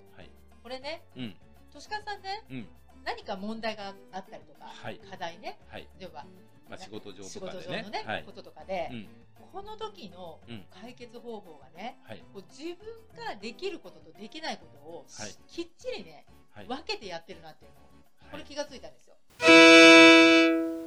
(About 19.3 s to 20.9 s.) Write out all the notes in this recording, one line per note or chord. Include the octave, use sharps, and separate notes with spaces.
E4 B4